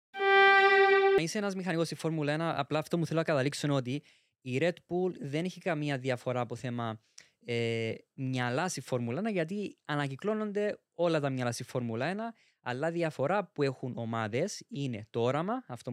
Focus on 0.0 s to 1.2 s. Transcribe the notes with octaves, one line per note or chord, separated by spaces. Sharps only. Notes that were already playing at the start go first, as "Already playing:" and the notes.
G4